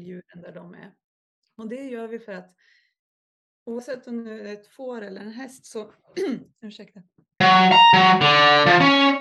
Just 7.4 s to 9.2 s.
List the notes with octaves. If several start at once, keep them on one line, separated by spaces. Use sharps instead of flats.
F#3
A#5
F#3
D3
F3
C#4